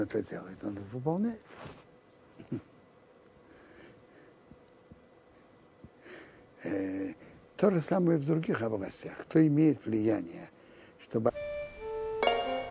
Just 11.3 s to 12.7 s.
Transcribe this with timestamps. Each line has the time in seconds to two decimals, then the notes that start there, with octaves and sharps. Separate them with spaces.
11.35 D5
11.77 A4
12.23 A#4 C#5 F5
12.44 C4